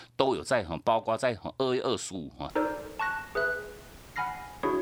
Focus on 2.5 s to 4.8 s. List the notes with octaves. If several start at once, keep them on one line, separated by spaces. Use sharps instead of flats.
D#4 A4 A#4 C5 D5
A5 C#6 F#6 A#6
G#4 B4 E5 F#6
F#5 G#5 B5 F6 A#6 C7
D4 E4 F#4 G#4 C#5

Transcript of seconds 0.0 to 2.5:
都有在哈，包括在二月二十五哈。